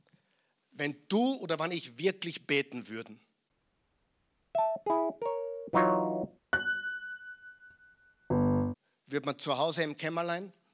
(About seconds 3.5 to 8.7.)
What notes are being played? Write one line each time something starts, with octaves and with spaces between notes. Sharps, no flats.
E5 A5
E4 G#4
A#4 C#5
E3 F#3 D#4 F4 C#5
F#6
G1